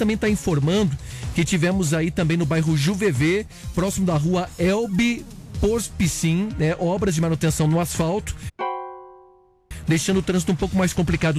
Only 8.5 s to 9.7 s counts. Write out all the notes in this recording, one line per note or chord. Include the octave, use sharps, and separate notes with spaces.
F#4 C5 G5 B5